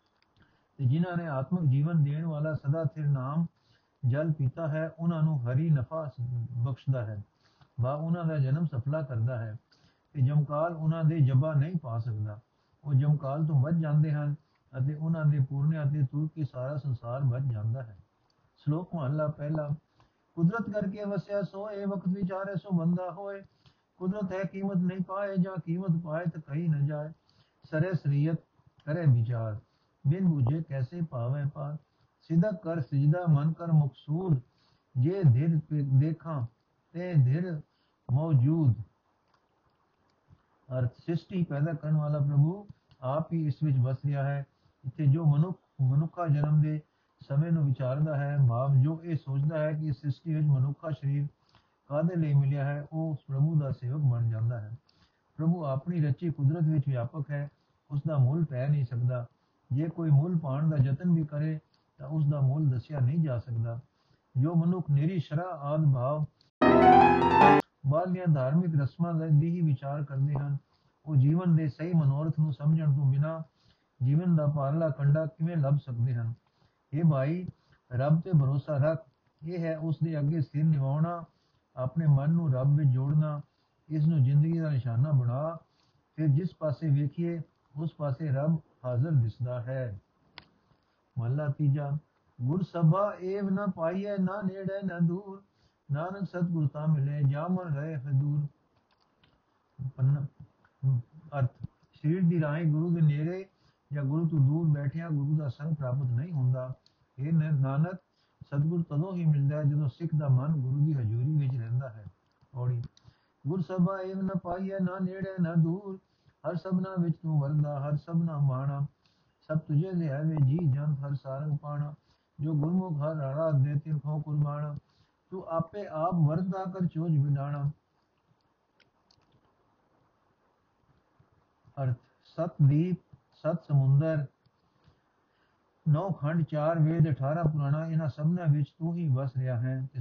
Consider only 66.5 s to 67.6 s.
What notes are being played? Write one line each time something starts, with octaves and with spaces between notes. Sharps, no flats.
E2 C3 F3 D#5
E5
F#5
G5
G#5
A#5
A5
D3 G3 G#5